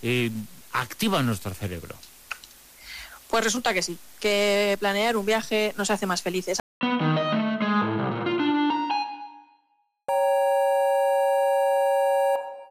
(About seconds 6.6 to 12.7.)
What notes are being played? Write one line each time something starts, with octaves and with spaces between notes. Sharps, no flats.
B3
D#3
D#5
A3
G#3
A2
C2
A#2
F4
D4
A#5
G#5
C#5 G5 A#5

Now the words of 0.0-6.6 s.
Eh, activa nuestro cerebro? Pues resulta que sí, que planear un viaje nos hace más felices.